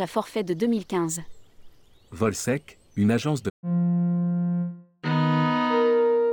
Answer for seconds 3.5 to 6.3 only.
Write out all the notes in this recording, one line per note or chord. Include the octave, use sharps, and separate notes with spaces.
F3
D#3 B3 D#4
A#4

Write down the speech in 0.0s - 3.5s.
à forfait de 2015. Vol sec, une agence de